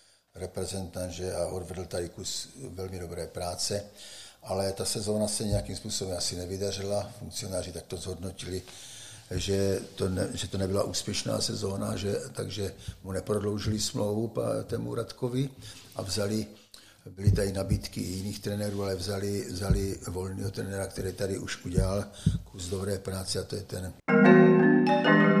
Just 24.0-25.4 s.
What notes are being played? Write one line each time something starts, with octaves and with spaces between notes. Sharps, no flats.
E3 G3 G#3 B3 A#4
E3 A3 B3 F#4 C#5 A5
B3 D4
D5 G#5
E3 G#3 D4 G4 B4
G3 G4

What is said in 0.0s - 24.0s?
reprezentant že a odvedl tady kus velmi dobré práce, ale ta sezóna se nějakým způsobem asi nevydařila, funkcionáři tak to zhodnotili, že to, ne, že to nebyla úspěšná sezóna, že, takže mu neprodloužili smlouvu tému Radkovi a vzali, byly tady nabídky i jiných trenérů, ale vzali, vzali volného trenéra, který tady už udělal kus dobré práce a to je ten,